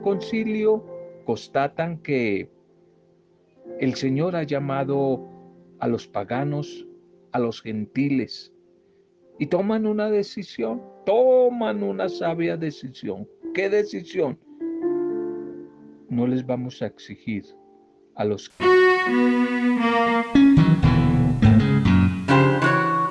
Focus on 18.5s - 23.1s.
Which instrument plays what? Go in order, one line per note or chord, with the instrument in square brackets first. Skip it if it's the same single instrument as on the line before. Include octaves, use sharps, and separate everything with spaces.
[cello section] F#4
B3
A#3
[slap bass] C#4
D#3 E3 F#3
D#1 B2 D3 E3
G#1 G#2 A3 A#3
C#3 G#3
F#2 A#2
[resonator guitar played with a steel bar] C#3 F3 D4 G4 C5
E3 F#4 C#5